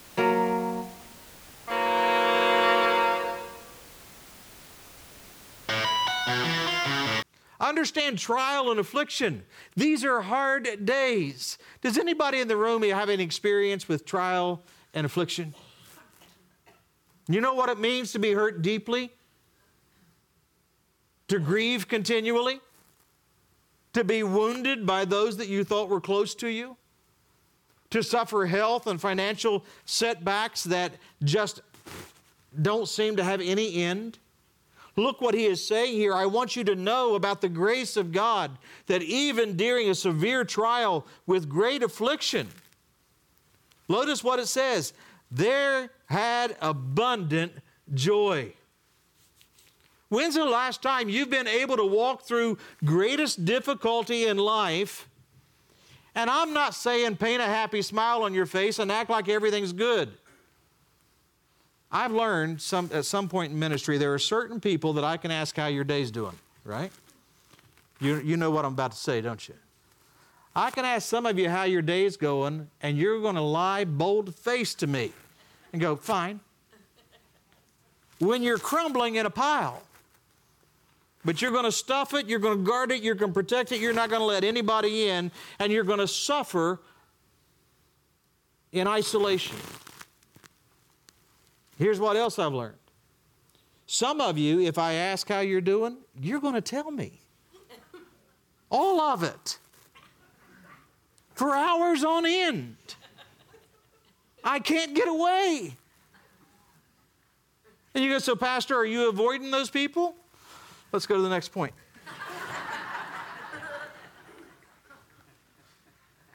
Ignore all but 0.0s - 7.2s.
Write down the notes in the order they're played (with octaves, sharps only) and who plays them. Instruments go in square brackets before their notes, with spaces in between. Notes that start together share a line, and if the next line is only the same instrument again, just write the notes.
[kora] F#3 A#3 A#4
[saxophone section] E3 F#3 A#3
[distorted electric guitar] A2
B5
F#5
B2
E3
F4
C#3
A2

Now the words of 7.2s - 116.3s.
Understand trial and affliction. These are hard days. Does anybody in the room have any experience with trial and affliction? You know what it means to be hurt deeply? To grieve continually? To be wounded by those that you thought were close to you? to suffer health and financial setbacks that just don't seem to have any end. Look what he is saying here. I want you to know about the grace of God that even during a severe trial with great affliction, notice what it says there had abundant joy. When's the last time you've been able to walk through greatest difficulty in life and I'm not saying paint a happy smile on your face and act like everything's good. I've learned some, at some point in ministry there are certain people that I can ask how your day's doing, right? You, you know what I'm about to say, don't you? I can ask some of you how your day's going, and you're going to lie bold faced to me and go, fine. When you're crumbling in a pile, but you're going to stuff it, you're going to guard it, you're going to protect it, you're not going to let anybody in, and you're going to suffer in isolation. Here's what else I've learned. Some of you, if I ask how you're doing, you're going to tell me. All of it. For hours on end. I can't get away. And you go, so, Pastor, are you avoiding those people? Let's go to the next point.